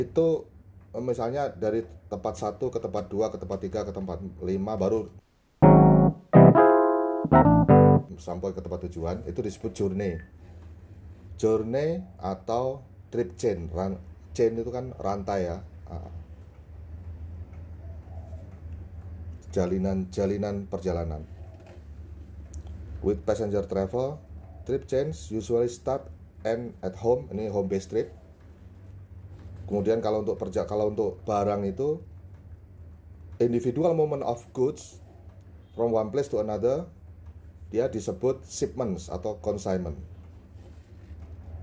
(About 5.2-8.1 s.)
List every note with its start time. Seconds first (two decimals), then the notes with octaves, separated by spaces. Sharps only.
5.62 G#1 G#2 F#3 C#4 A#5
6.33 C3 E3 G3 B3 C4 D#5
6.55 E4 F4 G#4 C5
7.32 D#2 C4 E5 F#5 A#5
7.45 A1 D4
7.69 G2 D3 B3